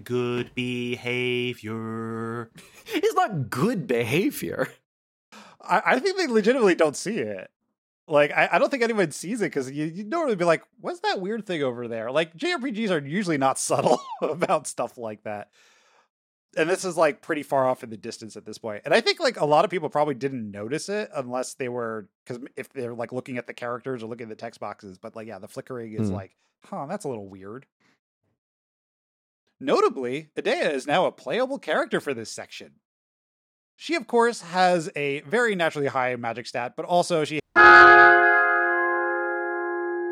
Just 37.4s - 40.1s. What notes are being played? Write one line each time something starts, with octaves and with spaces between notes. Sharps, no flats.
F4 G#4 C5 F#5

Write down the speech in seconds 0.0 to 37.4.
good behavior. It's not good behavior. I, I think they legitimately don't see it. Like, I, I don't think anyone sees it because you, you normally be like, what's that weird thing over there? Like, JRPGs are usually not subtle about stuff like that. And this is like pretty far off in the distance at this point. And I think like a lot of people probably didn't notice it unless they were, because if they're like looking at the characters or looking at the text boxes. But like, yeah, the flickering is Hmm. like, huh, that's a little weird. Notably, Edea is now a playable character for this section. She, of course, has a very naturally high magic stat, but also she